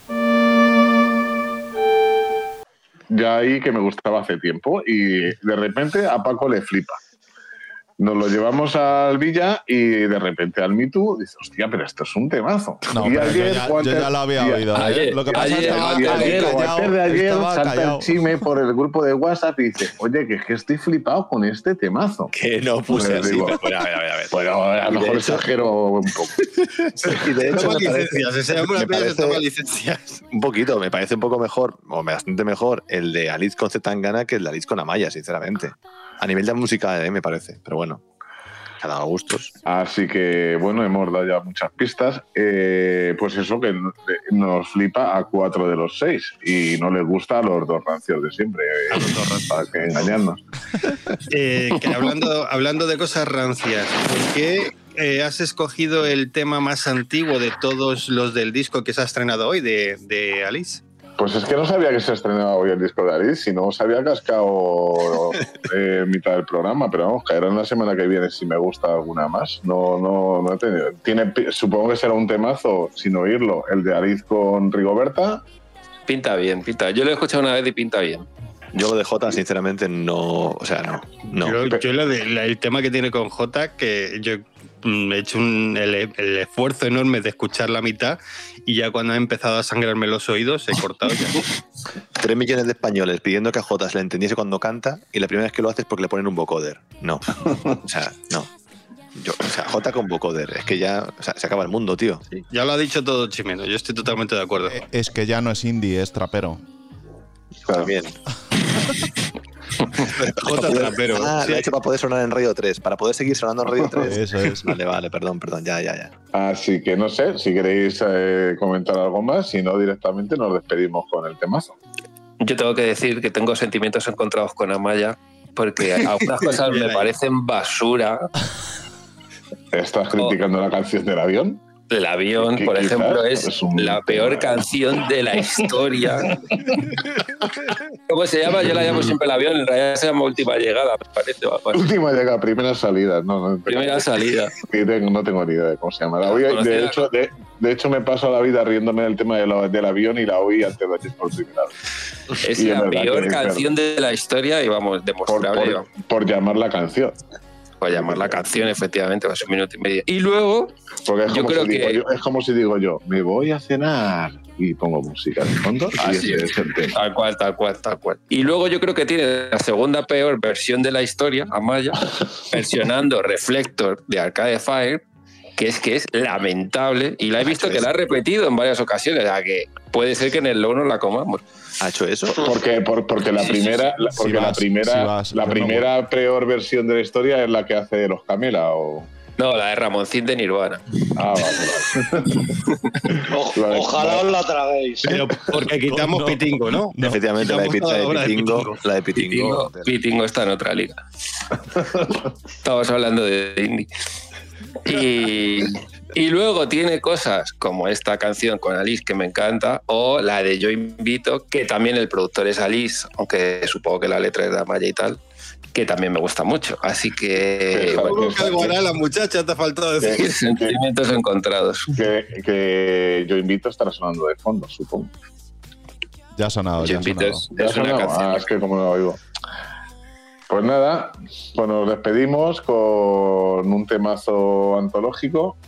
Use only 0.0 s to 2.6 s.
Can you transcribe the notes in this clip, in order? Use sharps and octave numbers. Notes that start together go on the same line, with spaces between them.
A#3 D5
A4 G5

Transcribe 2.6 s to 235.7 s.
ya ahí que me gustaba hace tiempo y de repente a Paco le flipa. Nos lo llevamos al Villa y de repente al Me Too dice, hostia, pero esto es un temazo. No, y pero yo ayer, ya, yo ya lo había oído. ¿eh? ayer- Lo que pasa es que ayer- estaba ayer o callado, antes de ayer salta callado. el chime por el grupo de WhatsApp y dice, oye, que es que estoy flipado con este temazo. Que no puse Pues así. digo, pero a ver, a ver, a ver. Bueno, a lo mejor hecho- exagero un poco. Y de hecho, me licencias, me parece- licencias. un poquito, me parece un poco mejor, o bastante mejor, el de Alice con Zetangana que el de Alice con Amaya, sinceramente. A nivel de música, eh, me parece, pero bueno, cada gustos. Así que, bueno, hemos dado ya muchas pistas. Eh, pues eso que nos flipa a cuatro de los seis y no les gusta a los dos rancios de siempre. eh, para que engañarnos. Eh, que hablando, hablando de cosas rancias, ¿por qué eh, has escogido el tema más antiguo de todos los del disco que se ha estrenado hoy de, de Alice? Pues es que no sabía que se estrenaba hoy el disco de Alice, si no se había cascado eh, mitad del programa, pero vamos, caerá en la semana que viene si me gusta alguna más. No, no, no he tenido. Tiene, supongo que será un temazo, sin oírlo, el de Alice con Rigoberta. Pinta bien, pinta. Yo lo he escuchado una vez y pinta bien. Yo lo de Jota, sinceramente, no, o sea, no, no. Yo, yo la de- la- el tema que tiene con J, que yo mm, he hecho un- el, el esfuerzo enorme de escuchar la mitad y ya cuando ha empezado a sangrarme los oídos he cortado ya. Tres millones de españoles pidiendo que a Jota se le entendiese cuando canta y la primera vez que lo hace es porque le ponen un vocoder. No, o sea, no. Yo, o sea, Jota con vocoder, es que ya o sea, se acaba el mundo, tío. Ya lo ha dicho todo Chimeno, yo estoy totalmente de acuerdo. Eh, Es que ya no es indie, es trapero. También. Jota trapero. Ah, Sí. lo ha hecho para poder sonar en Radio 3, para poder seguir sonando en Radio 3. Eso es. Vale, vale, perdón, perdón, ya, ya, ya. Así que no sé si queréis eh, comentar algo más, si no directamente nos despedimos con el temazo. Yo tengo que decir que tengo sentimientos encontrados con Amaya porque algunas cosas me parecen basura. ¿Estás criticando la canción del avión? El avión, por ejemplo, es la peor canción de la historia. ¿Cómo se llama? Yo la llamo siempre el avión, en realidad se llama Última Llegada, me parece. Última llegada, primera salida. No, no, Primera salida. No tengo ni idea de cómo se llama. La de, hecho, de, de hecho, me paso la vida riéndome del tema de la- del avión y la oí antes de ayer por primera vez. Es Y la peor canción de la historia y vamos, Por, demostrable. por- por llamar la canción. Voy a llamar la canción, efectivamente, va a ser un minuto y medio. Y luego, Porque Yo creo si digo que- yo, es como si digo yo, me voy a cenar y pongo música de fondo Así es. es el tema. Tal cual, tal cual, tal cual. Y luego yo creo que tiene la segunda peor versión de la historia, Amaya, versionando Reflector de Arcade Fire, que es que es lamentable. Y la he visto que la ha repetido en varias ocasiones. O sea que puede ser que en el low no la comamos. ¿Ha hecho eso? Porque, por- porque la Sí, sí, primera, sí, la- sí. porque la vas, primera, vas, la no primera peor versión de la historia es la que hace los Camela o. No, la de Ramoncín de Nirvana. Ah, vale, vale. Ojalá os la traguéis. Pero porque quitamos No. pitingo, ¿no? Efectivamente, la de, la de Pitingo, la de Pitingo. Pitingo, Pitingo está en otra liga. Estamos hablando de indie. Y, y luego tiene cosas como esta canción con Alice que me encanta, o la de Yo Invito, que también el productor es Alice, aunque supongo que la letra es de Amaya y tal, que también me gusta mucho. Así que, bueno, ¿Cómo que algo hará la muchacha? Te ha faltado Que- decir. sentimientos encontrados. que, que yo invito a estar sonando de fondo, supongo. Ya ha sonado, Yo ya ha Invito sonado. es, ¿Ya es una canción. Ah, es que como no lo oigo. Pues nada, pues nos despedimos con un temazo antológico.